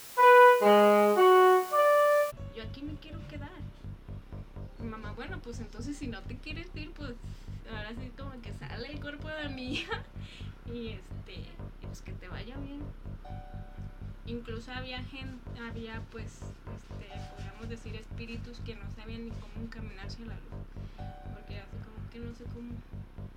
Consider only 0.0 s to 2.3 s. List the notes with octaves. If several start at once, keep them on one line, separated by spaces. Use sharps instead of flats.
B4
G#3
F#4
D5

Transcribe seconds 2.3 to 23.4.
yo aquí me quiero quedar. Mi mamá, bueno, pues entonces si no te quieres ir, pues ahora sí como que sale el cuerpo de mi hija y este, pues que te vaya bien. Incluso había gente, había pues, este, podríamos decir espíritus que no sabían ni cómo encaminarse a la luz, porque así como que no sé cómo,